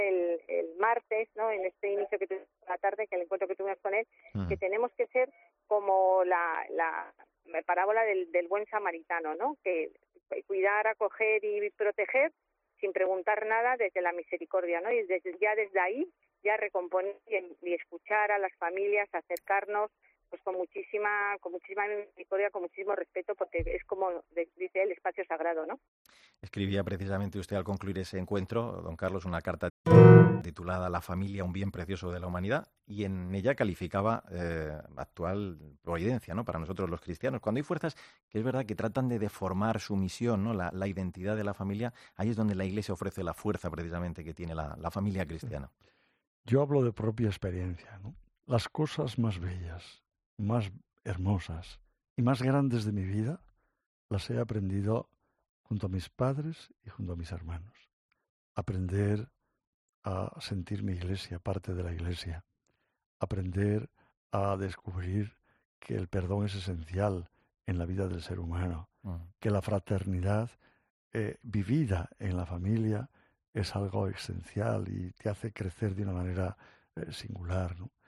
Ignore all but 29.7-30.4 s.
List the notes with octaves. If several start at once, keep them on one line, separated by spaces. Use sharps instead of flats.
A#2 E3 F#3